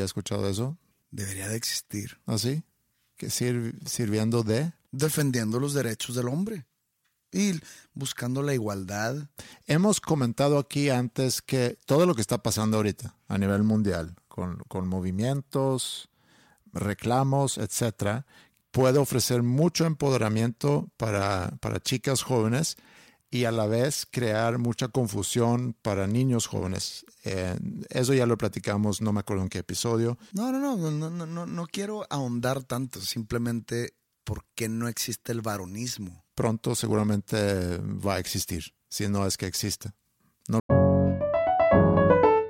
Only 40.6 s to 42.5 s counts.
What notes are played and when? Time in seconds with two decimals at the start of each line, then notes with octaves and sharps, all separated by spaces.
40.69 F#1 F#2 C#3 C#5
41.21 D5
41.34 E5
41.47 F#5
41.60 E5
41.71 G#1 F#2 E3 G#3 C#5
41.97 C#5
42.10 B4
42.23 A4